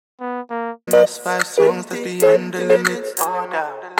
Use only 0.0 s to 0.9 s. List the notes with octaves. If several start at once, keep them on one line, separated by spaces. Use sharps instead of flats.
B3
A#3